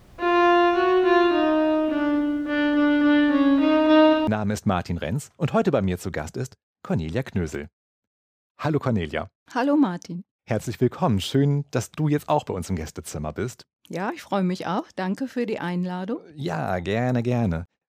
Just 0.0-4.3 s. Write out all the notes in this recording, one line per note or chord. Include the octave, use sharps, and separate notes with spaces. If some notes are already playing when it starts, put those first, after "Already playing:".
F4
F#4
F4
D#4
D4
D4
D4
D4
C#4
D#4
D#4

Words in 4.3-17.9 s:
Name ist Martin Renz und heute bei mir zu Gast ist Cornelia Knösel. Hallo Cornelia. Hallo Martin. Herzlich willkommen. Schön, dass du jetzt auch bei uns im Gästezimmer bist. Ja, ich freue mich auch. Danke für die Einladung. Ja, gerne, gerne.